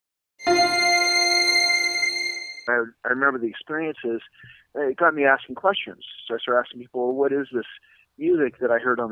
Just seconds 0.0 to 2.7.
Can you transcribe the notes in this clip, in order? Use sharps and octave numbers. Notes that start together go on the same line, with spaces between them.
F4 C7